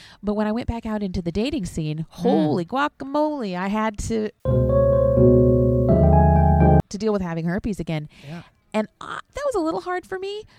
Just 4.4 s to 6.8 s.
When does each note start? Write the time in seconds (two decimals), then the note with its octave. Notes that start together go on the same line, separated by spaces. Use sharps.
4.45 C#2 B2 G#3 C5
4.69 C#5
4.93 C5
5.17 C#2 B2 G#3
5.89 D#2 D3 F3 G#3 E5
6.03 G5
6.13 G#5
6.36 G5
6.60 D3 F3 G#3 G5